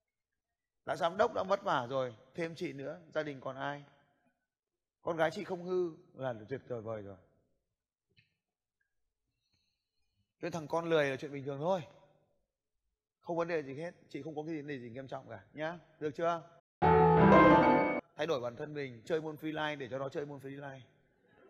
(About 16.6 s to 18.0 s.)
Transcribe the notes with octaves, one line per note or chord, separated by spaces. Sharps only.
E2 F#4 A4
C2 E3 G3
D#4 E4 C5
D#3 E3 D4 D#4
B3 C#7